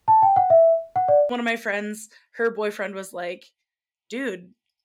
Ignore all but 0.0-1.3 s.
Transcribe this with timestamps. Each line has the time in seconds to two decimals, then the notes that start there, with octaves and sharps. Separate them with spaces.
0.08 A5
0.22 G5
0.36 F#5
0.50 E5
0.96 F#5
1.08 D5